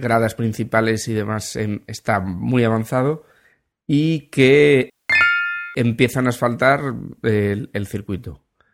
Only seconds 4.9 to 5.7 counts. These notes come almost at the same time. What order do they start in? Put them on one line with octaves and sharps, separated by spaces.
C7 A6 D#7 C#7 F6